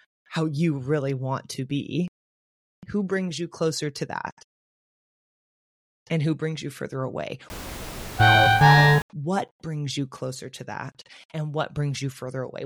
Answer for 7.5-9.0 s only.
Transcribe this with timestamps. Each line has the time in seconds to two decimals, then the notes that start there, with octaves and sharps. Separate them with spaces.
8.20 A2 F#5 G5
8.61 D3 G#5 A#5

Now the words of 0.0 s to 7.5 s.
how you really want to be. Who brings you closer to that? And who brings you further away?